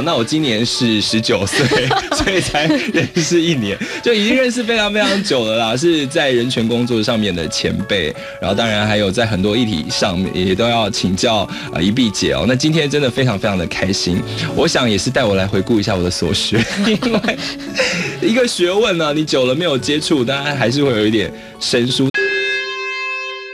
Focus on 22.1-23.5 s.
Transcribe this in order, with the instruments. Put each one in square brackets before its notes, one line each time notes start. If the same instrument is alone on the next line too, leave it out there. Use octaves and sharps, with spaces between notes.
[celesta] G4 G#6 [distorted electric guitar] C5